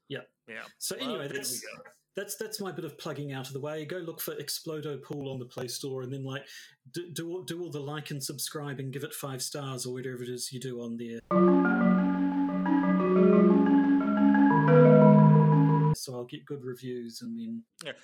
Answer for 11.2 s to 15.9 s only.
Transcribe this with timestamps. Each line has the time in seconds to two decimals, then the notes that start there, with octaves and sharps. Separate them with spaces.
11.31 F#3 F4
11.48 C#4
11.65 A#3
11.81 F#3
11.98 C#4
12.15 C#4
12.32 C#4
12.48 F#3
12.66 C#4 D#4
12.83 F#3
13.00 F#3 F#4
13.16 F#3 G#3 G#4
13.33 F#3 F4
13.50 C#4
13.66 C#4
13.84 C#4
14.01 G#3
14.17 C#4
14.35 C#4
14.50 D#3
14.67 D#3 B3 B4
14.85 G#3
15.02 D#3
15.18 D#3
15.36 D#3
15.52 C#4
15.69 D#3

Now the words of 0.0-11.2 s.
Yeah. Yeah. So anyway, there that's that's that's my bit of plugging out of the way. Go look for Explodo Pool on the Play Store, and then like do do all, do all the like and subscribe and give it five stars or whatever it is you do on there.